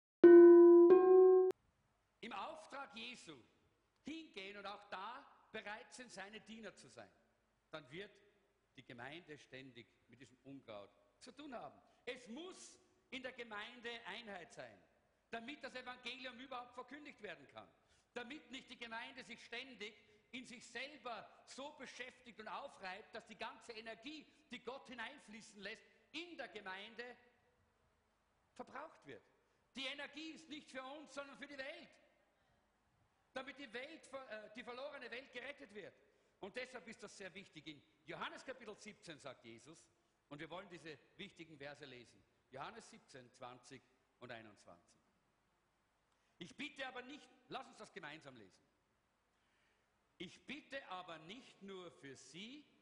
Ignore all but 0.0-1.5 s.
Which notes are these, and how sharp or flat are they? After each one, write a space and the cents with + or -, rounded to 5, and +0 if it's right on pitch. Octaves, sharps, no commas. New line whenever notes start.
F4 -20
F#4 +10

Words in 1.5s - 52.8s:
im Auftrag Jesu hingehen und auch da bereit sind, seine Diener zu sein, dann wird die Gemeinde ständig mit diesem Unkraut zu tun haben. Es muss in der Gemeinde Einheit sein damit das Evangelium überhaupt verkündigt werden kann. Damit nicht die Gemeinde sich ständig in sich selber so beschäftigt und aufreibt, dass die ganze Energie, die Gott hineinfließen lässt, in der Gemeinde verbraucht wird. Die Energie ist nicht für uns, sondern für die Welt. Damit die, Welt, äh, die verlorene Welt gerettet wird. Und deshalb ist das sehr wichtig. In Johannes Kapitel 17 sagt Jesus, und wir wollen diese wichtigen Verse lesen. Johannes 17, 20 und 21. Ich bitte aber nicht, lass uns das gemeinsam lesen. Ich bitte aber nicht nur für Sie,